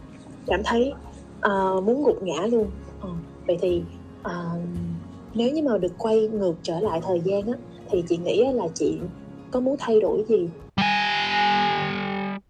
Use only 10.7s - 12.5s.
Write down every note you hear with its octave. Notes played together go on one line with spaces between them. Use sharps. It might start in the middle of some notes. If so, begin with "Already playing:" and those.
G3 G#5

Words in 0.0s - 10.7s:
cảm thấy uh, muốn gục ngã luôn. Uh, vậy thì uh, nếu như mà được quay ngược trở lại thời gian á thì chị nghĩ là chị có muốn thay đổi gì?